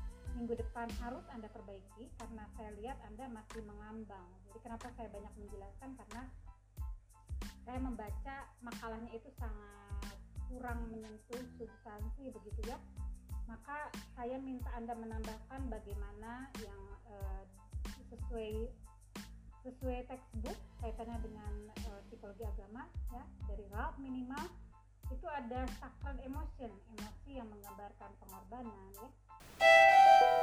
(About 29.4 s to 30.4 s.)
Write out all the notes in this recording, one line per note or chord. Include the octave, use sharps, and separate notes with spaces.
E5 G5
G5
F#5 G5
E5
B4